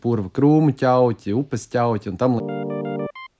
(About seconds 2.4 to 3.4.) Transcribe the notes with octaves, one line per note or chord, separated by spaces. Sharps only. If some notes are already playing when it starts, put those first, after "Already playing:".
Already playing: D3 G3 A#3
F5
D5
F5
D5
C6